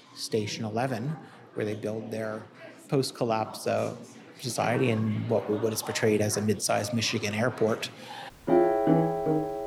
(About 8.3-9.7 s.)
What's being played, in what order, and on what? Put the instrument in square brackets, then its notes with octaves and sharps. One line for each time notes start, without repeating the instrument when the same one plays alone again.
[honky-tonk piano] F3 [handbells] E4 G#4 C#5 E5 G5
[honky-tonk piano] E3
D#3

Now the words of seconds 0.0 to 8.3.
Station 11, where they build their post-collapse uh, society and what what is portrayed as a mid-sized Michigan airport.